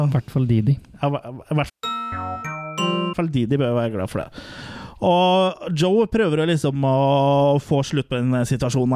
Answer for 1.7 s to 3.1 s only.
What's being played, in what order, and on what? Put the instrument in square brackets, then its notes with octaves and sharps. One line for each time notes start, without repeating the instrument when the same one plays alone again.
[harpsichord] A#3 [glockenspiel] E6
[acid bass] F#2
[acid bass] D#3 [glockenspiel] D7
[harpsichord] F3 [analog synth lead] G3 [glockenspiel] C6 F7